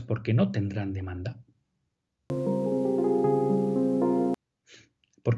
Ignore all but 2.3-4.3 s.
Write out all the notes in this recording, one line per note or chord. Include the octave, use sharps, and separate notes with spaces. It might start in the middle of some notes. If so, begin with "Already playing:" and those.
Already playing: C#3 C4 F4 A#4 C5
G3 A#4
G#4
C4
G4
F4
G#4
C#3 G#4
G3
C4
F4 A#4